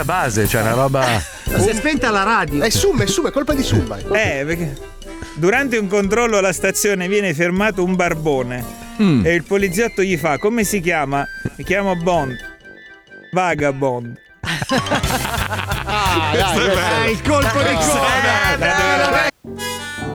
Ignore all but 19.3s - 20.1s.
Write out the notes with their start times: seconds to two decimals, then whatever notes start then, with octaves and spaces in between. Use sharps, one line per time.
19.44 F#1 G4
19.59 G#4 B4
19.79 D4
19.98 A1 D2